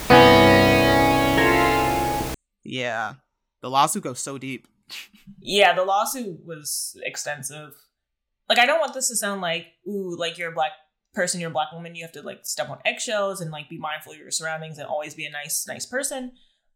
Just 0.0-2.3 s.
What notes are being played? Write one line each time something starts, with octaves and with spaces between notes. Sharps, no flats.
C2 G2 B3 C#4 G#5 A#6
F4 A4 A#4 G#6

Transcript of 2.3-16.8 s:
yeah the lawsuit goes so deep Yeah, the lawsuit was extensive. Like, I don't want this to sound like, ooh, like you're a black person, you're a black woman, you have to like step on eggshells and like be mindful of your surroundings and always be a nice, nice person.